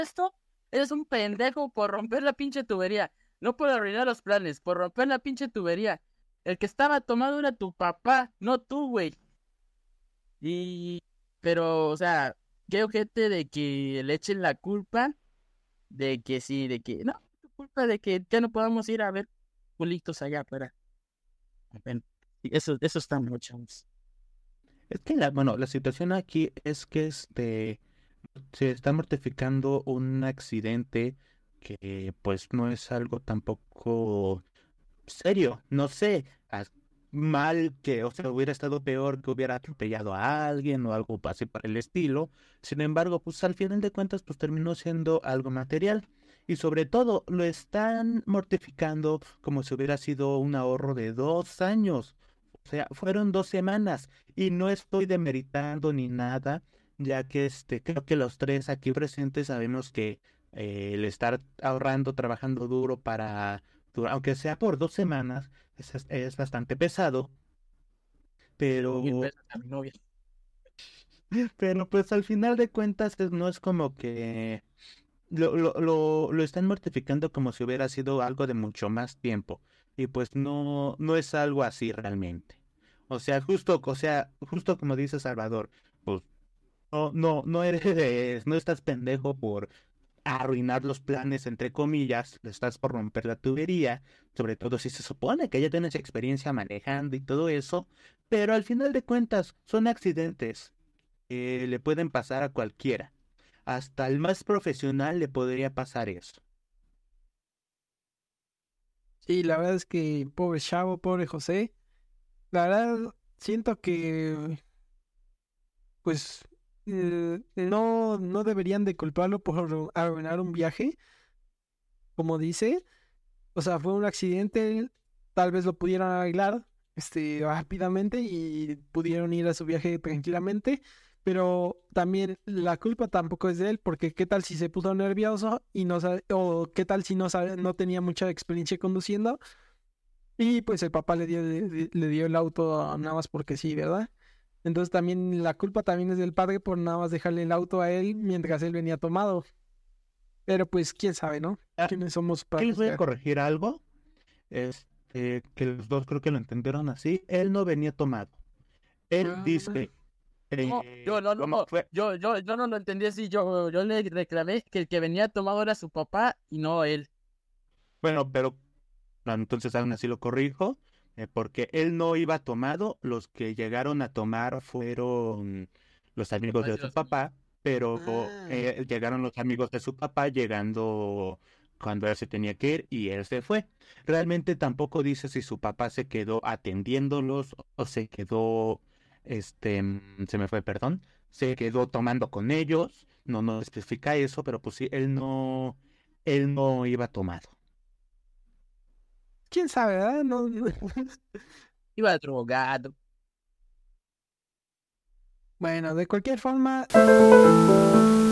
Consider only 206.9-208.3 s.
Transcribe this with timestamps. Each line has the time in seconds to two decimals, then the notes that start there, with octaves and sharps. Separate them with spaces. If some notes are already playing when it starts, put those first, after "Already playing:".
206.94 A3 C5 E5
207.07 A4 C5
207.19 A3 A4
207.32 B4
207.44 E3 A4
207.68 G3
207.93 A3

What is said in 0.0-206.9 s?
esto, Eres un pendejo por romper la pinche tubería. No por arruinar los planes, por romper la pinche tubería. El que estaba tomado era tu papá, no tú, güey. Y... Pero, o sea, qué ojete de que le echen la culpa de que sí, de que... No, culpa de que ya no podamos ir a ver culitos allá Eso, eso está mucho. Es que, la, bueno, la situación aquí es que este se está mortificando un accidente que pues no es algo tampoco serio, no sé, mal que, o sea, hubiera estado peor que hubiera atropellado a alguien o algo así para el estilo. Sin embargo, pues al final de cuentas, pues terminó siendo algo material. Y sobre todo, lo están mortificando como si hubiera sido un ahorro de dos años. O sea, fueron dos semanas. Y no estoy demeritando ni nada, ya que este, creo que los tres aquí presentes sabemos que eh, el estar ahorrando, trabajando duro para aunque sea por dos semanas, es, bastante pesado. Pero. Pero pues al final de cuentas no es como que lo, lo, lo, lo, están mortificando como si hubiera sido algo de mucho más tiempo. Y pues no, no es algo así realmente. O sea, justo, o sea, justo como dice Salvador, pues no, no, no eres, no estás pendejo por arruinar los planes, entre comillas, estás por romper la tubería, sobre todo si se supone que ya tienes experiencia manejando y todo eso, pero al final de cuentas son accidentes que le pueden pasar a cualquiera. Hasta el más profesional le podría pasar eso. Sí, la verdad es que pobre chavo, pobre José. La verdad, siento que pues eh, no, no deberían de culparlo por arruinar un viaje, como dice. O sea, fue un accidente, tal vez lo pudieran arreglar este, rápidamente y pudieron ir a su viaje tranquilamente. Pero también la culpa tampoco es de él, porque qué tal si se puso nervioso y no sabe, o qué tal si no sabe, no tenía mucha experiencia conduciendo y pues el papá le dio, le dio el auto nada más porque sí, ¿verdad? Entonces también la culpa también es del padre por nada más dejarle el auto a él mientras él venía tomado. Pero pues quién sabe, ¿no? Ah, ¿Quiénes somos para... les voy a corregir algo. Este, que los dos creo que lo entendieron así. Él no venía tomado. Él ah. dice... Yo, no, no, yo, yo, yo no lo entendí así. Yo, yo le reclamé que el que venía tomado era su papá y no él. Bueno, pero entonces aún así lo corrijo. Eh, porque él no iba tomado, los que llegaron a tomar fueron los amigos de su papá, pero ah. eh, llegaron los amigos de su papá llegando cuando él se tenía que ir y él se fue. Realmente tampoco dice si su papá se quedó atendiéndolos o se quedó, este, se me fue, perdón, se quedó tomando con ellos. No, no especifica eso, pero pues sí, él no, él no iba tomado quién sabe, ¿verdad? No, Iba drogado. Bueno, de cualquier forma,